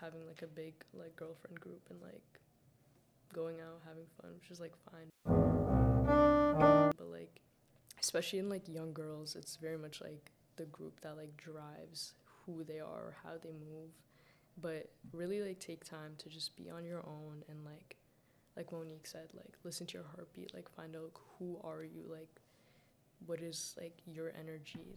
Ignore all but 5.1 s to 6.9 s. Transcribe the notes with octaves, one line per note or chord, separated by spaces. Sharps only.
G#1 E2
C2 A#2
D4
D#3 D4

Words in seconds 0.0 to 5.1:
having like a big like girlfriend group and like going out having fun which is like fine